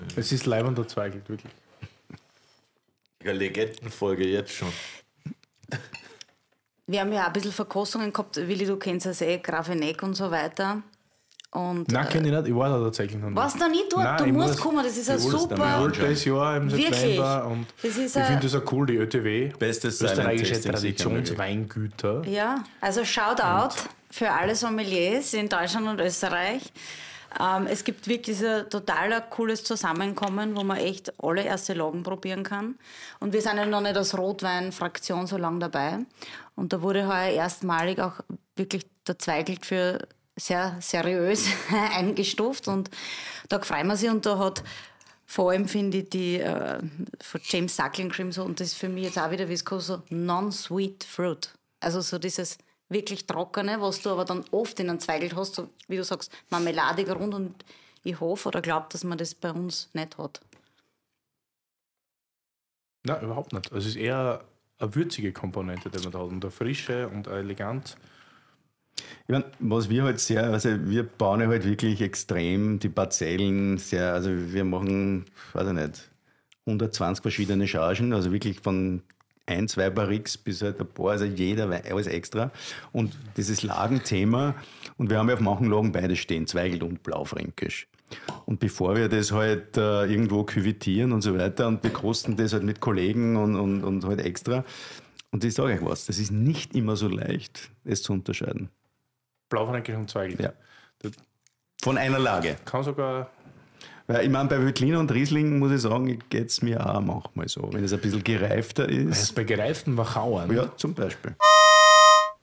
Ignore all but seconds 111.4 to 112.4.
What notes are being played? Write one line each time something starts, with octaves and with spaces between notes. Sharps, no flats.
D#5 C6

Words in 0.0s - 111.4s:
es ist leibender Zweigelt, wirklich. Ja, Legendenfolge jetzt schon. Wir haben ja auch ein bisschen Verkostungen gehabt. Willi, du kennst das eh, Grafeneck und so weiter. Und Nein, kenne ich nicht. Ich war da tatsächlich noch nicht. Warst du noch nie dort? Nein, Du musst muss- kommen, das ist muss super- Ich wollte das Jahr im Wirklich? September und Das ist ich finde das auch cool, die ÖTW. Bestes österreichische. Traditionsweingüter. Ja, also Shoutout für alle Sommeliers in Deutschland und Österreich. Ähm, es gibt wirklich so total cooles Zusammenkommen, wo man echt alle erste Lagen probieren kann. Und wir sind ja noch nicht als Rotwein-Fraktion so lange dabei. Und da wurde heuer erstmalig auch wirklich der Zweigelt für sehr seriös eingestuft. Und da freuen wir sich und da hat vor allem finde ich die äh, von James Suckling Cream so, und das ist für mich jetzt auch wieder Visco so non-sweet fruit. Also so dieses wirklich trockene, was du aber dann oft in einem Zweigelt hast, so wie du sagst, marmeladig rund und ich hoffe oder glaube, dass man das bei uns nicht hat. Nein, überhaupt nicht. Also Es ist eher eine würzige Komponente, die man da hat. Und eine frische und eine elegant. Ich meine, was wir halt sehr, also wir bauen ja halt wirklich extrem die Parzellen sehr, also wir machen, weiß ich nicht, 120 verschiedene Chargen, also wirklich von ein, zwei Barriques bis halt ein paar, also jeder alles extra. Und dieses Lagenthema, und wir haben ja auf manchen Lagen beide stehen, Zweigelt und Blaufränkisch. Und bevor wir das halt äh, irgendwo küvitieren und so weiter und wir kosten das halt mit Kollegen und, und, und halt extra. Und ich sage euch was, das ist nicht immer so leicht, es zu unterscheiden. Blaufränkisch und Zweigelt. Ja. Von einer Lage. kann sogar. Weil ich meine, bei Veltliner und Riesling muss ich sagen, geht es mir auch manchmal so. Wenn es ein bisschen gereifter Das ist. ist bei gereiften Wachauern. Ja, zum Beispiel.